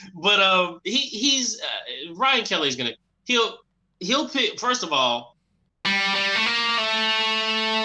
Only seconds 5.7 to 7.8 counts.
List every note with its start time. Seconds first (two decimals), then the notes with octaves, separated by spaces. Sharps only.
5.85 G3
6.16 G3
6.36 A3
6.46 A#3
6.78 A3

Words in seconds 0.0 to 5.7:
but um, he he's uh, Ryan Kelly's gonna he'll he'll pick. First of all,